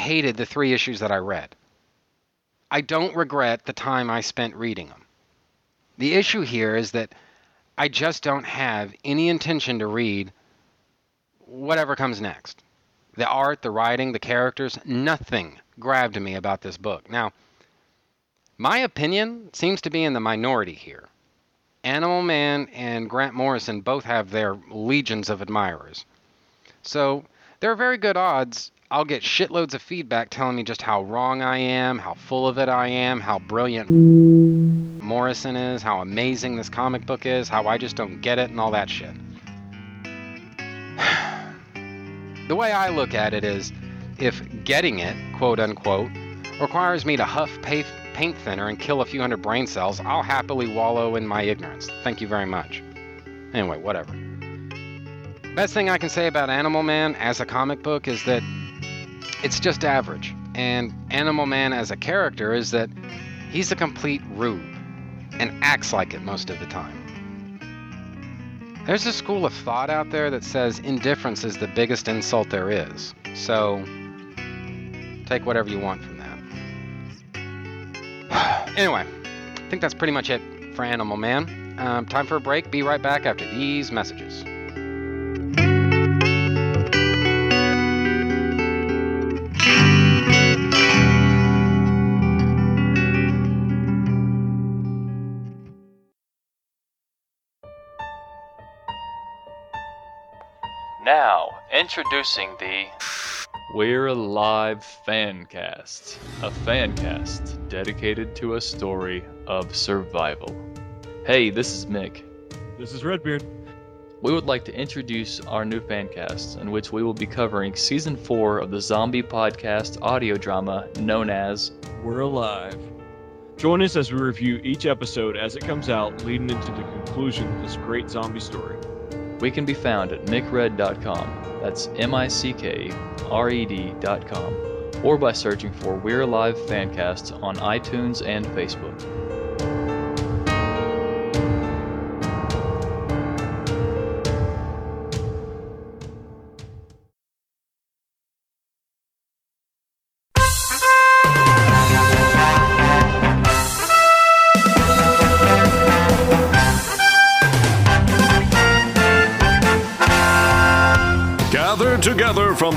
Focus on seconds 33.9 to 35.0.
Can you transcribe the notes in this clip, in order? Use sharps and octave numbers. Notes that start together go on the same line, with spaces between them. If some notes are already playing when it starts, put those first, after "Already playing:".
Already playing: E3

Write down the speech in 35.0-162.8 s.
Morrison is, how amazing this comic book is, how I just don't get it, and all that shit. the way I look at it is if getting it, quote unquote, requires me to huff paint thinner and kill a few hundred brain cells, I'll happily wallow in my ignorance. Thank you very much. Anyway, whatever. Best thing I can say about Animal Man as a comic book is that it's just average. And Animal Man as a character is that he's a complete rube and acts like it most of the time. There's a school of thought out there that says indifference is the biggest insult there is. So take whatever you want from that. anyway, I think that's pretty much it for Animal Man. Um, time for a break. Be right back after these messages. Now, introducing the We're Alive Fancast, a fancast dedicated to a story of survival. Hey, this is Mick. This is Redbeard. We would like to introduce our new fancast, in which we will be covering season 4 of the zombie podcast audio drama known as We're Alive. Join us as we review each episode as it comes out, leading into the conclusion of this great zombie story. We can be found at mickred.com. That's M I C K R E D.com. Or by searching for We're Alive Fancast on iTunes and Facebook. From